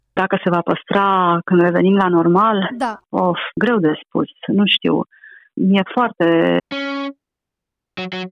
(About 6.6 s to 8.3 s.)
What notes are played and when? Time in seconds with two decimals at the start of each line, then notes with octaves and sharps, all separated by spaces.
6.72 C#4
7.98 F#3
8.13 F#3